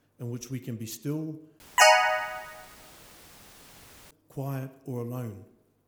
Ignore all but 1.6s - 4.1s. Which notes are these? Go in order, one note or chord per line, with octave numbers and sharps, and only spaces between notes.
D#5 F#5 G#5 A#5 B5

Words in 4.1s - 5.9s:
quiet, or alone